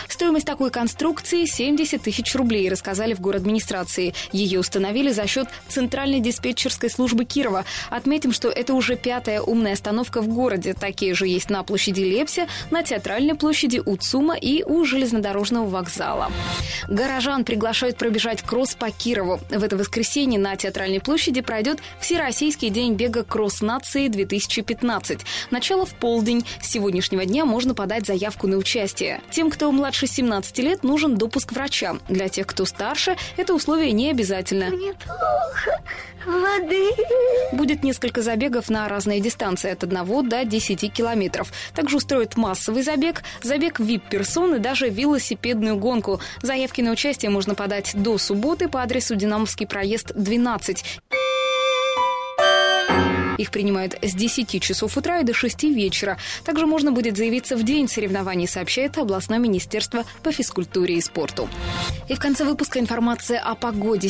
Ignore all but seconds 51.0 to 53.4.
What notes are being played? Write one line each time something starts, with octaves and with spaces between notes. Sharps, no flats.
C5 D6 C#7
B5
F#4 D5 E5 G6
F1 F#2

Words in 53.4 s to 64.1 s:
Их принимают с 10 часов утра и до 6 вечера. Также можно будет заявиться в день соревнований, сообщает областное министерство по физкультуре и спорту. И в конце выпуска информация о погоде.